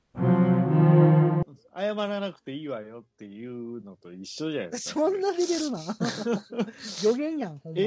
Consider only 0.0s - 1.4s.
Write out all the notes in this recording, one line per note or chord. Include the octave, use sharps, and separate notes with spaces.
C3 F3 F#3
D#3 F3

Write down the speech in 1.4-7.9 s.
謝らなくていいわよっていうのと一緒じゃないですか。そんなレベルな予言やん、ほんまに。